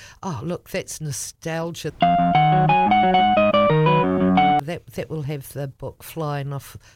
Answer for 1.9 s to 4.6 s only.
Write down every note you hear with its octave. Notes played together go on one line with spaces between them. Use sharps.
F2 F5
F2
D#3 F#5
F#3
F#3 G#5
G#2
F#5
F#3
G#2 F#5
G#2 D#5
G#2 D5
D#3 A#4
F#3 B4
F#2
F#2
D3 F#5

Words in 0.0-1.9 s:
oh look, that's nostalgia.